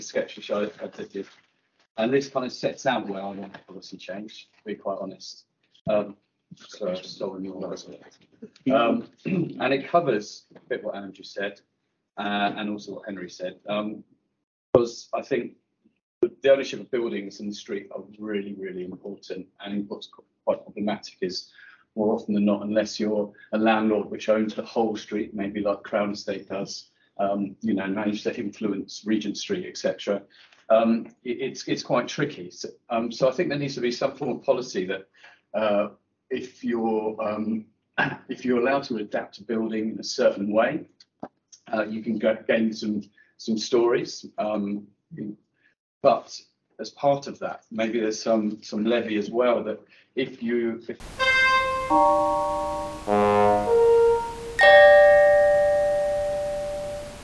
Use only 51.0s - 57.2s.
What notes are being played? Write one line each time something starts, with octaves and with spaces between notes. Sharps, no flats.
C5
D#4 D5 G5 A#5 C#6
G#2
A#4
D5 G5 A#6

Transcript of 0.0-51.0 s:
sketch which I, did, and this kind of sets out where I want the policy change. To be quite honest. Um, so I've stolen your words. Um, and it covers a bit what Andrew said, uh, and also what Henry said. Um, because I think the ownership of buildings in the street are really, really important. And what's quite problematic is more often than not, unless you're a landlord which owns the whole street, maybe like Crown Estate does, um, you know, manage to influence Regent Street, etc. Um, it, it's it's quite tricky. So, um, so I think there needs to be some form of policy that uh, if you're um, if you're allowed to adapt a building in a certain way, uh, you can go, gain some some stories. Um, but as part of that, maybe there's some some levy as well that if you if